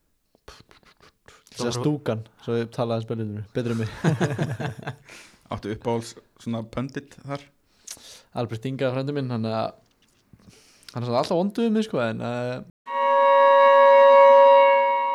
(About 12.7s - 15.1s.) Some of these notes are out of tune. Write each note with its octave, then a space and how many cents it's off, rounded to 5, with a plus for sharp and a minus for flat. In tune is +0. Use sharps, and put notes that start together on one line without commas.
C#5 +0 A#5 +35